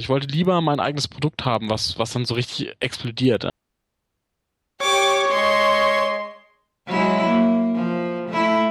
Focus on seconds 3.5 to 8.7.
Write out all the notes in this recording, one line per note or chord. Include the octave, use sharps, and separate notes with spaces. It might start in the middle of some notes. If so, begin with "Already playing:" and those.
G4 C#5 D6
G#3 C6
F#3 G#3 E4
A#3
F3
A3 E4